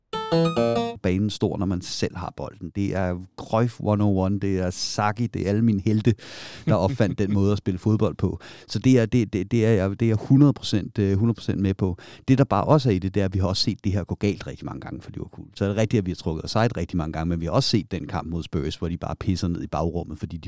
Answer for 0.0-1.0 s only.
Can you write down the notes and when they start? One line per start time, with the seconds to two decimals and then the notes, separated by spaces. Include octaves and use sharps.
0.13 A4
0.32 E3
0.45 D#6
0.57 A#2
0.76 A#3